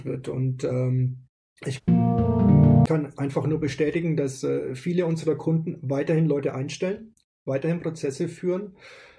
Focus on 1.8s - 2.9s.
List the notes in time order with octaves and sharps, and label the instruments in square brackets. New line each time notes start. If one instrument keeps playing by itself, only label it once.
[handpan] A#2 A#3 [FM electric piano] F3
[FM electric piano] F2 [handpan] A3
[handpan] G3
[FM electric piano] D3 [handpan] A3
[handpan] A#2 A#3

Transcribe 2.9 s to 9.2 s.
kann einfach nur bestätigen, dass äh, viele unserer Kunden weiterhin Leute einstellen, weiterhin Prozesse führen,